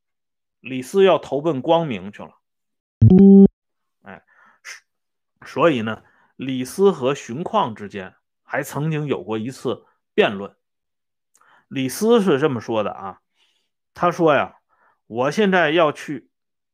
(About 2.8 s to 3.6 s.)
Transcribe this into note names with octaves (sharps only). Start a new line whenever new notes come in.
A2
F#3
G3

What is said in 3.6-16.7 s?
哎，所以呢，李斯和荀况之间还曾经有过一次辩论。李斯是这么说的啊，他说呀：“我现在要去